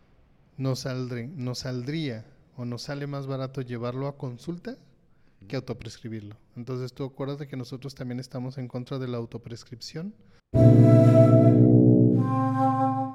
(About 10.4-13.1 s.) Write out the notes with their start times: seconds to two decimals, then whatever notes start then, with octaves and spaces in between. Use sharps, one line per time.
10.55 B1 A#2 C#3 E5
12.12 C4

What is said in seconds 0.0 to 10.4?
nos saldría o nos sale más barato llevarlo a consulta que autoprescribirlo. Entonces tú acuérdate que nosotros también estamos en contra de la autoprescripción.